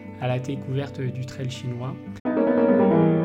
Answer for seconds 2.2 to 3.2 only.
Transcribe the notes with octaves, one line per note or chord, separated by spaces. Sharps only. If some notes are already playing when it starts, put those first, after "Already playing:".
B3 D#4
A#3 C#4
B3 D#4
A#3 C#4
G#3 B3
G3 A#3
E3 G#3